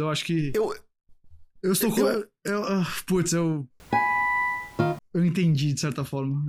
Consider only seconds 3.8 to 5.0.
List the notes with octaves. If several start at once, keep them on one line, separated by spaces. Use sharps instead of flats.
G#5 B5
D#3 F4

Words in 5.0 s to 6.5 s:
Eu entendi de certa forma.